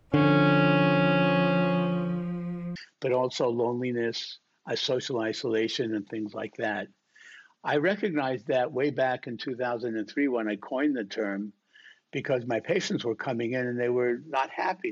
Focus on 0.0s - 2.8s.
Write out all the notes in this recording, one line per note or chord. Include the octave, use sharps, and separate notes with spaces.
D3 F3 C#4